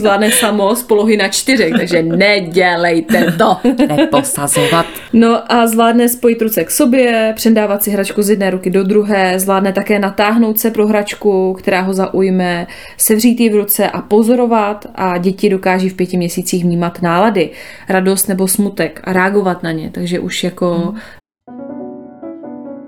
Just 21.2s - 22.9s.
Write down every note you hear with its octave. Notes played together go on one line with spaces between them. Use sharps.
B3
C#4
B3 D4
D4 F#4
C#4 E4
B3 D4
C#4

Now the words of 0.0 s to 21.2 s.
zvládne samo z polohy na čtyřech, takže nedělejte to. Neposazovat. No a zvládne spojit ruce k sobě, předávat si hračku z jedné ruky do druhé, zvládne také natáhnout se pro hračku, která ho zaujme, sevřít ji v ruce a pozorovat a děti dokáží v pěti měsících vnímat nálady, radost nebo smutek a reagovat na ně, takže už jako